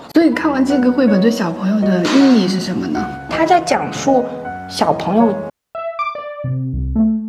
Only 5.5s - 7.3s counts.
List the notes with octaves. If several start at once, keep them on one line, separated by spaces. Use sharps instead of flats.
E5
D6
D5
C3
C2
A3